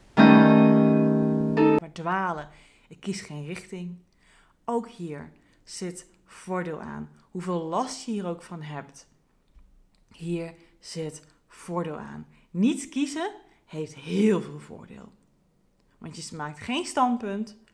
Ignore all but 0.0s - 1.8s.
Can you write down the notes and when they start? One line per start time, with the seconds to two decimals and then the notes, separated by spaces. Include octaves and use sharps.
0.17 D#3 G3 A3 C#4 D#5 G6
1.57 D#4 A4